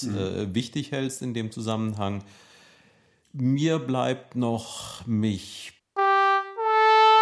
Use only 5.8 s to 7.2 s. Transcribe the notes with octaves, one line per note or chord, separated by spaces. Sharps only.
G4
A4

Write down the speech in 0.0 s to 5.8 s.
mhm. äh, wichtig hältst in dem Zusammenhang. Mir bleibt noch, mich